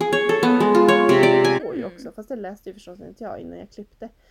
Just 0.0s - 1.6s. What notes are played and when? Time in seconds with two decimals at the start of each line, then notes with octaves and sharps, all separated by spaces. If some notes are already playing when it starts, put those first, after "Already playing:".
0.01 G#4
0.13 C#5
0.29 A4
0.43 B3
0.60 G#3
0.75 F4
0.88 C#5
1.09 C3
1.23 D5
1.45 G#5